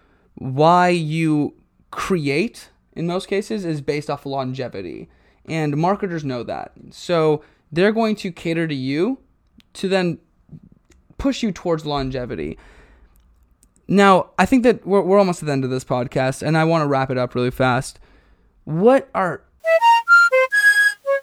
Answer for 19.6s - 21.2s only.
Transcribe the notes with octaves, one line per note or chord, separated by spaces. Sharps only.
E5
A#5
F6
C5
G#6
C#5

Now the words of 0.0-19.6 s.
why you create in most cases is based off longevity. And marketers know that. So they're going to cater to you to then push you towards longevity. Now, I think that we're, we're almost at the end of this podcast, and I want to wrap it up really fast. What are